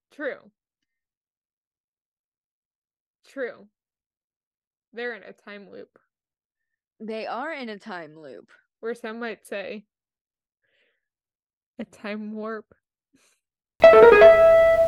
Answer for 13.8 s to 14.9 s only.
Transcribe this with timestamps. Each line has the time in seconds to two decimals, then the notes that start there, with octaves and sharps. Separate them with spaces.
13.84 E5
13.93 A4
14.03 A#4
14.12 G#4
14.21 E5